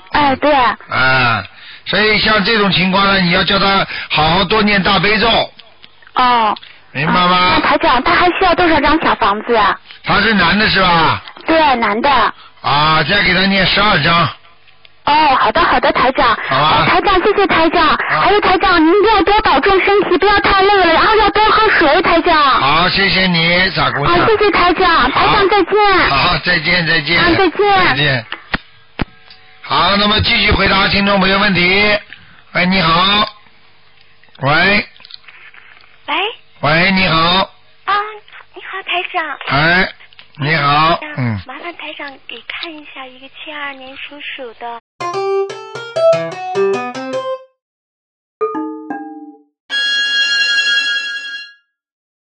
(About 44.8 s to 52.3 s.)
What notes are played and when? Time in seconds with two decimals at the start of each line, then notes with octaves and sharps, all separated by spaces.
45.00 F4
45.14 G4
45.50 A4
45.75 A#4
45.96 E5
46.13 E3
46.32 F#4
46.55 G3
46.73 B3
46.95 C4
47.13 C5
48.41 A4
48.55 D#4
48.90 D4
49.71 F6 G#6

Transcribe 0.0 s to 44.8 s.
哎，对。啊，所以像这种情况呢，你要叫他好好多念大悲咒，哦。明白吗那？台长，他还需要多少张小房子啊？他是男的是吧？对，男的。啊，再给他念十二章。哦，好的好的，台长。好啊哎台长，谢谢台长。还有台长，您一定要多保重身体，不要太累了，然后要多喝水，台长。好，谢谢你，傻姑好，娘。谢谢台长，台长再见。好，再见再见。啊再见再见。好，那么继续回答听众朋友问题。喂，你好。喂喂，喂，你好。啊，你好，台长。哎，你好，嗯。麻烦台长给看一下一个七二年属鼠的。